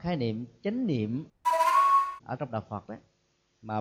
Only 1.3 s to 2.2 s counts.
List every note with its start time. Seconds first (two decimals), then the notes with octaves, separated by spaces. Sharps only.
1.45 B5
1.52 E5
1.59 B5
1.66 C6
1.72 C#6